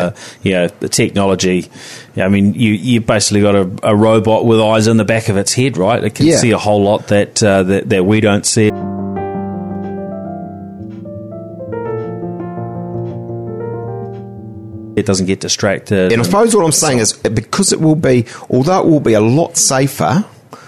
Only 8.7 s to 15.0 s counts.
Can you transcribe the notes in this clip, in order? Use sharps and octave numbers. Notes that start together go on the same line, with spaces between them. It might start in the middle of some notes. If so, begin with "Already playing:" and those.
Already playing: G2 F4
G2
G2
G2 G4
G2
F3
G2 G4
G4
G2
D5
G2
E5
E3 F5
G2
G2
A2
F3
D5
A2
F3 E5
F3
C5
A2
A#4
A#2 A4
F3
F3
F3 F4
A#2
F3
A#2
A#2
A#2
G3 A4
A#4
A#2
F4
A#2 G4
G3
G3
A2
A2
A2